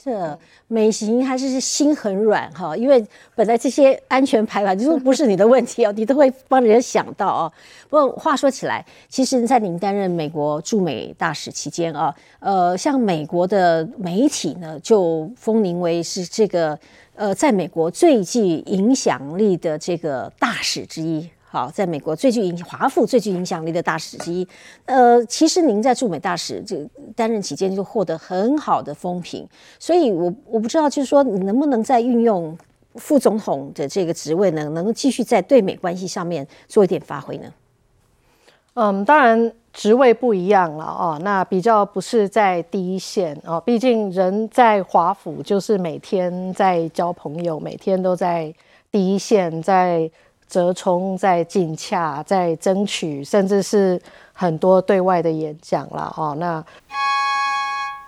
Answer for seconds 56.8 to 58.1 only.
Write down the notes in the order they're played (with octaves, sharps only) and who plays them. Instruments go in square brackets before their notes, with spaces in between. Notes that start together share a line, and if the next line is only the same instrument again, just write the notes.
[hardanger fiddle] G#5 C#6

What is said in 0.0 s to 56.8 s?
这美行还是心很软哈，因为本来这些安全排版就不是你的问题哦，你都会帮人家想到哦。不过话说起来，其实，在您担任美国驻美大使期间啊，呃，像美国的媒体呢，就封您为是这个呃，在美国最具影响力的这个大使之一。好，在美国最具影华府最具影响力的大使之一，呃，其实您在驻美大使这担任期间就获得很好的风评，所以我我不知道，就是说你能不能再运用副总统的这个职位呢，能够继续在对美关系上面做一点发挥呢？嗯，当然职位不一样了哦，那比较不是在第一线哦，毕竟人在华府就是每天在交朋友，每天都在第一线在。折冲在竞洽，在争取，甚至是很多对外的演讲啦，哦，那